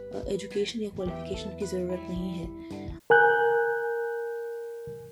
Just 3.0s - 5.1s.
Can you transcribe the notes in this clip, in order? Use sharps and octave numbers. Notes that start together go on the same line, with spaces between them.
A#4 G#5 F#6 G6